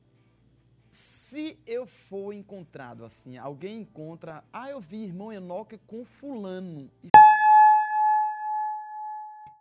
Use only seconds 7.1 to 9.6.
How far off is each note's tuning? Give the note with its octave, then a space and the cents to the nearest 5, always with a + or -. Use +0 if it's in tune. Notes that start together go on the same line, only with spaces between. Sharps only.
G#5 +45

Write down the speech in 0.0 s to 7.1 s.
Se eu for encontrado assim, alguém encontra, ah, eu vi irmão Enoque com fulano, e